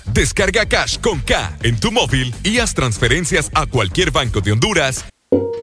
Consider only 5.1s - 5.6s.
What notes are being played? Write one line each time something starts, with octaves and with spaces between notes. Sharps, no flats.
A#4